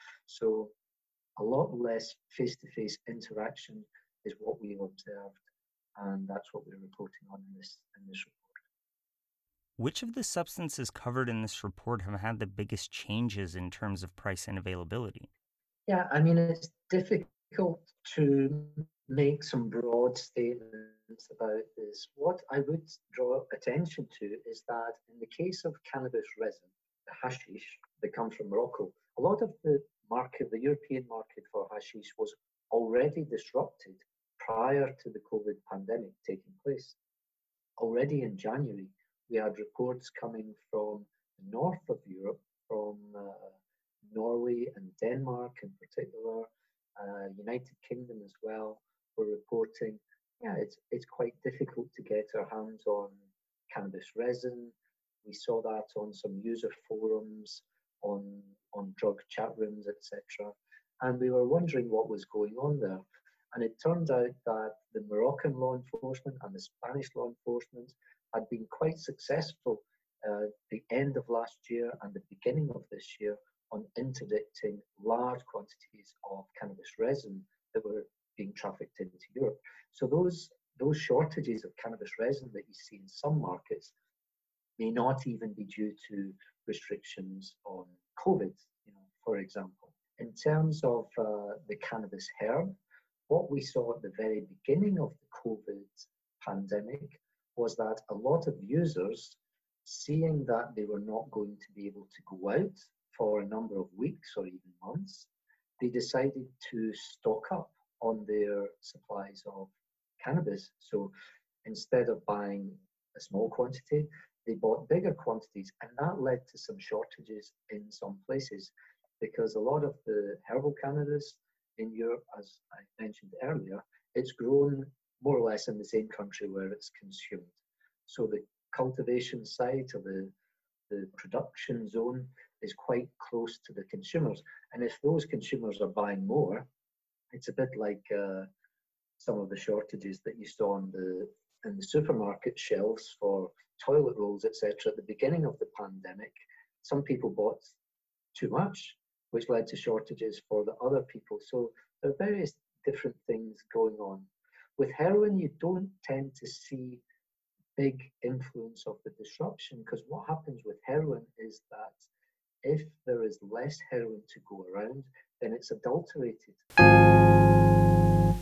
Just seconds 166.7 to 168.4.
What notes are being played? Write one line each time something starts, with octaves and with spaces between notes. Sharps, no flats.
G#1 F3 G#5